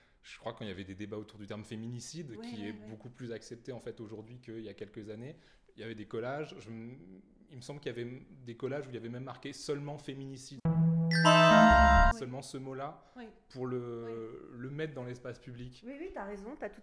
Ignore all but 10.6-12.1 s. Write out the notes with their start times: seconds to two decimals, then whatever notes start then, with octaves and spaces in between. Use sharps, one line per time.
10.65 E3
11.11 G6 A6 B6
11.25 D#4 E5 A5 B5 C6
11.51 A3 F5 A#5
11.71 C#2
11.96 D1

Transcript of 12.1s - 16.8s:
seulement ce mot-là, pour le, le mettre dans l'espace public. Oui, oui, tu as raison, tu as tout